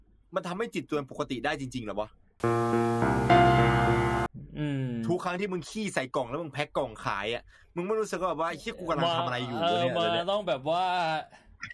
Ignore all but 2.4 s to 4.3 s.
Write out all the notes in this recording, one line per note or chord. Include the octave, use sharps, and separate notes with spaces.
A#2
A#2
C2
C2 F4 F5
A#2
A#2